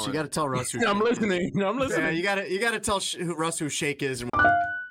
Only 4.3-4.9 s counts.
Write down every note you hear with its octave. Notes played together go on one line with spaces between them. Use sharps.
D6
F#6
F5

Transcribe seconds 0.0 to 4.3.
on. You got to tell Russ. Who I'm listening. I'm listening. Yeah, you got to you got to tell Sh- who, Russ who Shake is and